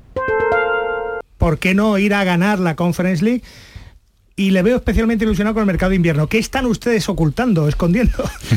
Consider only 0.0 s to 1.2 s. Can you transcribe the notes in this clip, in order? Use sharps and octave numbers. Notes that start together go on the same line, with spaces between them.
C5
A4
A#4
F5